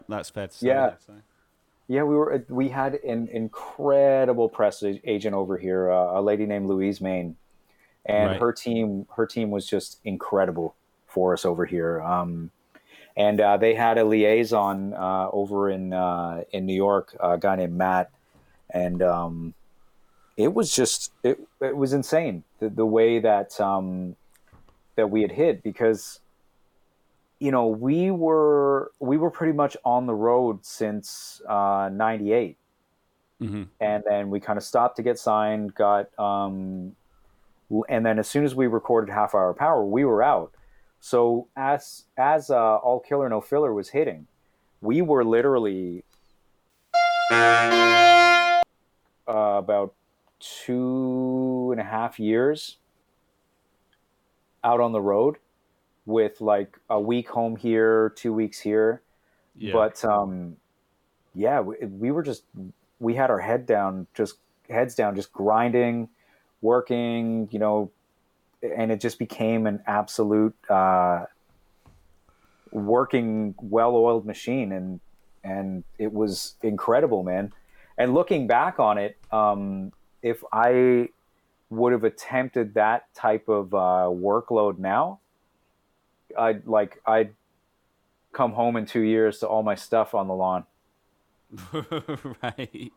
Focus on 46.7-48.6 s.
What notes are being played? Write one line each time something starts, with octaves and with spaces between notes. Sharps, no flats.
F5
A#2
F4